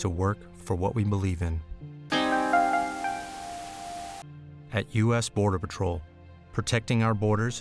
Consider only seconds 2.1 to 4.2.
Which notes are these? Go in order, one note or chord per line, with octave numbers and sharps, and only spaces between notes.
G3 C4 D#4 G4 G#5
G5
F5
F5
G5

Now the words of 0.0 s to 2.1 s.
to work for what we believe in.